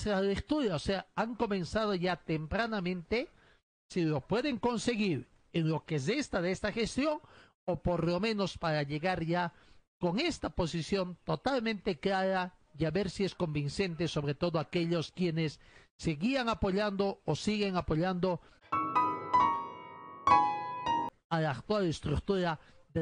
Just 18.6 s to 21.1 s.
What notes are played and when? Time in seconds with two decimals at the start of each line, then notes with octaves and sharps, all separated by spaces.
18.72 C#6 E6
18.95 B5 D#6
19.34 B5
19.40 A#5 C#6
20.27 C#6
20.31 G#5 B5
20.86 A#5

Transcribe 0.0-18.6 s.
la lectura, o sea, han comenzado ya tempranamente, si lo pueden conseguir en lo que es esta de esta gestión, o por lo menos para llegar ya con esta posición totalmente clara y a ver si es convincente, sobre todo aquellos quienes seguían apoyando o siguen apoyando